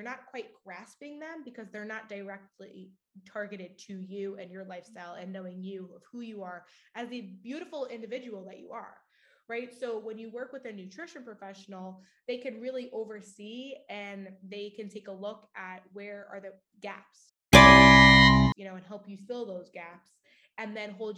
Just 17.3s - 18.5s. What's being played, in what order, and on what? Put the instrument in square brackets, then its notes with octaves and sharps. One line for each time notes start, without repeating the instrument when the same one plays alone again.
[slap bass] C2 [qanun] D5 G#5 [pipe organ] B5 C6 A#6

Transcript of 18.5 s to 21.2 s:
you know, and help you fill those gaps and then hold